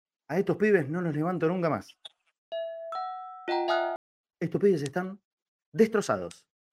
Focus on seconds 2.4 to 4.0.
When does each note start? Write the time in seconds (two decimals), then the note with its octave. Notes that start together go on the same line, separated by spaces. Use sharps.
2.52 E5
2.92 F#5 E6
3.48 F4 D#5 F#5 G5 A#5
3.68 E5 F#5 G#5 D#6 F6 F#6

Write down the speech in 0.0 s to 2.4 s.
A estos pibes no los levanto nunca más.